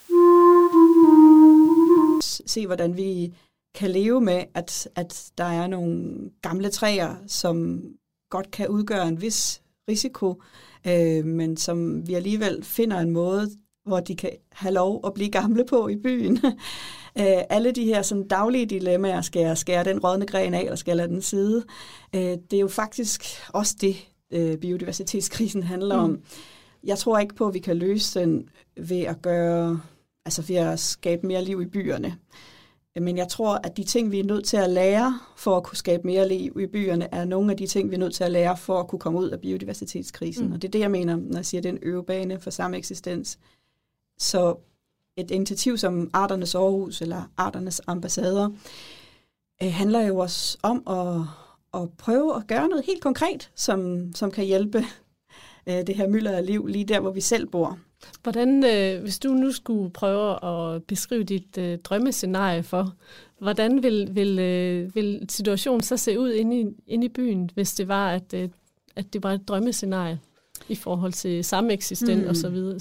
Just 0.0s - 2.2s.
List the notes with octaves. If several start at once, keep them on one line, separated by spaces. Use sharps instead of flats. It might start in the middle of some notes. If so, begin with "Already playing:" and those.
F4
E4
E4
D#4
E4
E4
F4
D#4